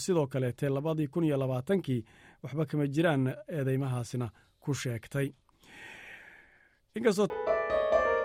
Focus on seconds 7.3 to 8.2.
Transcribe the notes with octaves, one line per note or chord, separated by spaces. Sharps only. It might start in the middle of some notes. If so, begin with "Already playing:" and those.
Already playing: G#4 A4 B4
D5 E5
C#5 D#5
C5 D5
A#4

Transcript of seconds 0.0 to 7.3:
sidoo kaleete labadii kun iyo labaatankii waxba kama jiraan eedeymahaasina ku sheegtay. Inkastoo